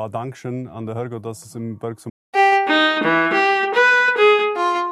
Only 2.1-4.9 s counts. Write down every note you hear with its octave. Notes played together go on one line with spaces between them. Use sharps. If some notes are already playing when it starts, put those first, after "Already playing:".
G4
D#4
E3
G4
B4
G#4
F4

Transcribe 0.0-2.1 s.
ein Dankeschön an der Herrgott, dass es im Berg so